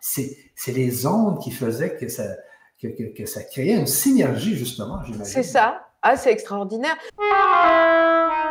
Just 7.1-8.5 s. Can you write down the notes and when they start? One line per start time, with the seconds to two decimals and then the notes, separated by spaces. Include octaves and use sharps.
7.20 G#4
7.32 G4
7.42 F#4
7.53 F4
7.63 E4
8.28 D#4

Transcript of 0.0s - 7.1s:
C'est, c'est les ondes qui faisaient que ça, que, que, que ça créait une synergie, justement, j'imagine. C'est ça. C'est extraordinaire.